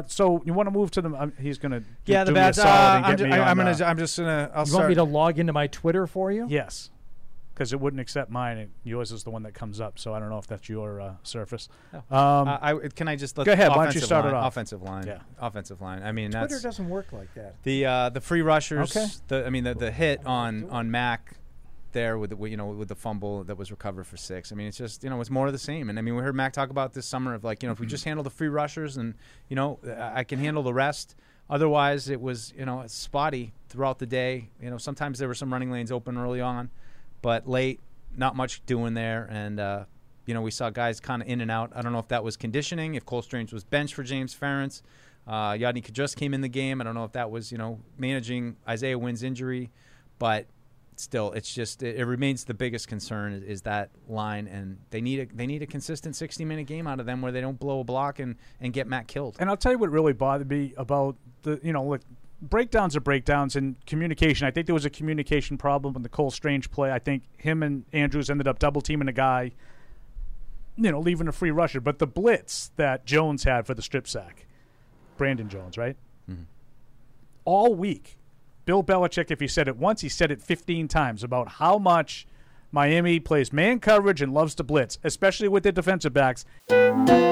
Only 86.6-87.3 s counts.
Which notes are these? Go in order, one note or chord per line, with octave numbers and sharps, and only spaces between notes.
A2 B4
C4
F3 B3 F4